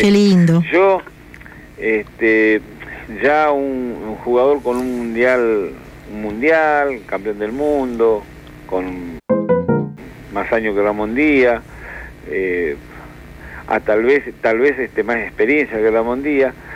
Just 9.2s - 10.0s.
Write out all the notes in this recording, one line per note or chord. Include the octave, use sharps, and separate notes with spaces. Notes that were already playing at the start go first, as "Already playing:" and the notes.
E3 G#3 C5
F2 B4
D3 F3 G#3 A#4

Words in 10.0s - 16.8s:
más años que Ramón Díaz, eh, a tal vez, tal vez este más experiencia que Ramón Díaz,